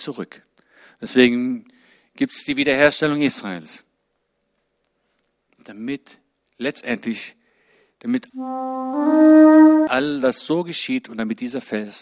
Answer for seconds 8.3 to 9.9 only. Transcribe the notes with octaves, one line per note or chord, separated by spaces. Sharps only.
C4
D4
D#4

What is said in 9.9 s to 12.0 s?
all das so geschieht und damit dieser Vers